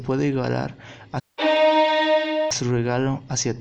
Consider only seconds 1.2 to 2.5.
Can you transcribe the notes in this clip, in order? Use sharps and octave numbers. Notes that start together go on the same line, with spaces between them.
D#4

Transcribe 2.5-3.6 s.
su regalo hacia